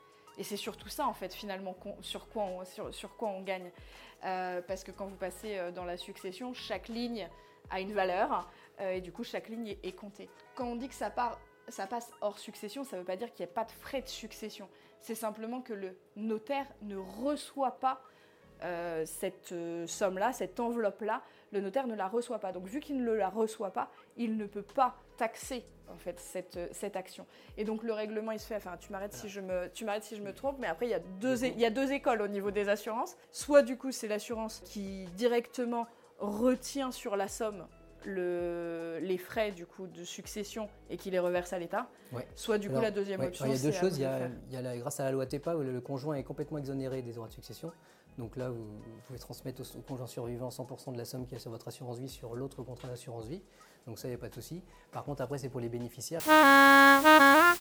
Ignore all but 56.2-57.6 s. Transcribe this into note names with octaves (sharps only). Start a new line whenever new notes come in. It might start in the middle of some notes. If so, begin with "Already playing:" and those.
D#4
C#4
D#4
C#4
D#4
F4